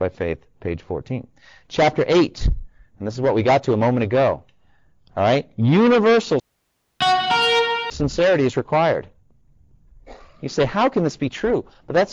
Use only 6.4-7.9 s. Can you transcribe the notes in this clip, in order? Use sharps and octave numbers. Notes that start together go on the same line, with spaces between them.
F#4
A#4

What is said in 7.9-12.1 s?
sincerity is required. You say, how can this be true? But that's,